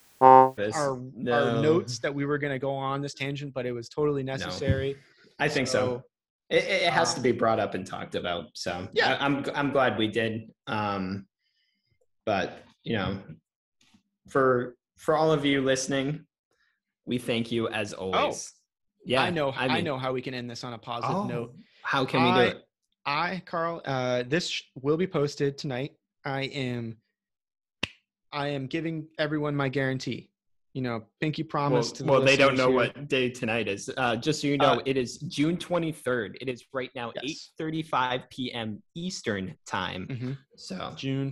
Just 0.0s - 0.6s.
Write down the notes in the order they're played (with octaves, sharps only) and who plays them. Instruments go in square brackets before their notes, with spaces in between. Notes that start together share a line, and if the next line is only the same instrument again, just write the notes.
[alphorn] C3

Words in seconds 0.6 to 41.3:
this. our, No. our notes that we were going to go on this tangent, but it was totally necessary. I think so. It, it has to be brought up and talked about. So Yeah. I, I'm I'm glad we did. Um, but you know, for for all of you listening, we thank you as always. yeah, Oh, I know. I, mean- know how we can end this on a positive Oh, note. How can we I- do it? I, Carl, uh, this sh- will be posted tonight. I am, I am giving everyone my guarantee. You know, pinky Well, promise to the well, they don't know here. what day tonight is. Uh, just so you know, Uh, it is June 23rd. It is right now Yes. 8:35 p.m. Eastern time. Mhm. So June